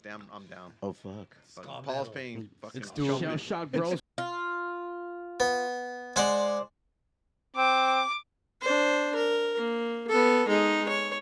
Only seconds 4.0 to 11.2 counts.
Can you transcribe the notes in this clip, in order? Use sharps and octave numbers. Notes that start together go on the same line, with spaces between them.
F4
B3
G#3 C5 D5 F#5 C6
C4 D6
D4 C5
A#4
A#3
B3 A4
G#3 D#4
C#5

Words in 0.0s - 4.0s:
Damn, I'm down. Oh fuck. Fuck, Ska Paul's metal. Payne. Fucking It's show doable. Shell Shock Bros.